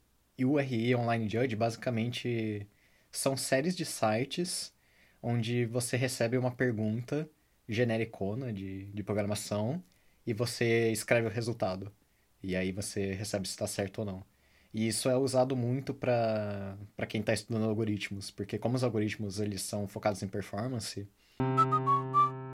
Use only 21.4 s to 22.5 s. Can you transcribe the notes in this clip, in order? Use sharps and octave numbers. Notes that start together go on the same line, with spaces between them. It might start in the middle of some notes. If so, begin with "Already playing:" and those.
Already playing: C3
E6
D#6
C#6
D6